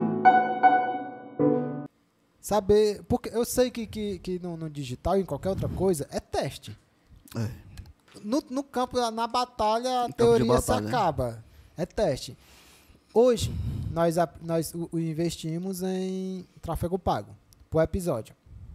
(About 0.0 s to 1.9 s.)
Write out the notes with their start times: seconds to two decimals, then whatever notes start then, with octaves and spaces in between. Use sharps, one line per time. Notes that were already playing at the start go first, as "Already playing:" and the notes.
Already playing: A2 E3 B3 F#4
0.25 F#5
0.63 F#5
1.39 D3 B3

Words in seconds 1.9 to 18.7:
Saber. Porque eu sei que, que, que no, no digital e em qualquer outra coisa é teste. É. No, no campo, na batalha, a de teoria se batalha. acaba. É teste. Hoje, nós, nós o, o investimos em tráfego pago. Por episódio.